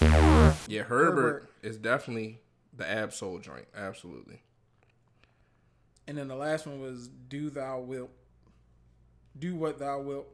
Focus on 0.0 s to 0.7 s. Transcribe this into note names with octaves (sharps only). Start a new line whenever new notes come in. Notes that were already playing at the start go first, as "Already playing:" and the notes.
D#2